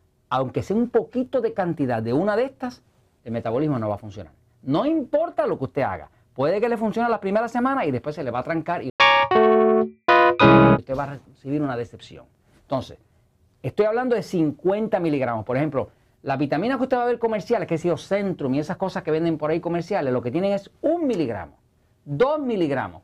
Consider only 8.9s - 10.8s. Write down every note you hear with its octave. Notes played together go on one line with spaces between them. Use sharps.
C#5 G#5 A#5 C#6 D6
A3 F#4
F4 B4 D#5
C2 E3 G#3 C#4 B4 D#6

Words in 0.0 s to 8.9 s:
aunque sea un poquito de cantidad de una de estas, el metabolismo no va a funcionar. No importa lo que usted haga. Puede que le funcione la primera semana y después se le va a trancar y